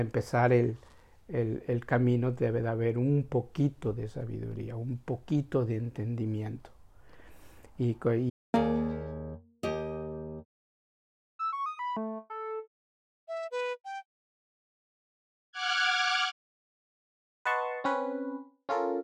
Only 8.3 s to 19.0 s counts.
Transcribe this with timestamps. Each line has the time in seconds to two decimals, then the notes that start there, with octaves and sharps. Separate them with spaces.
8.54 D#2 A#3 G#4 D5
9.63 D#2 G4 D#5
11.39 E6
11.53 C#6
11.66 D#6
11.79 B5
11.97 A3
12.30 A4
13.28 E5
13.51 B4
13.85 G5
15.52 F#5 D6 F6 F#6 G#6
17.45 B4 D#5 F#5 A5 C6 C#6
17.84 C4 C#4 B4
18.69 C#4 F4 A4 A#4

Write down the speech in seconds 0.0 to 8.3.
empezar el, el, el camino debe de haber un poquito de sabiduría, un poquito de entendimiento y,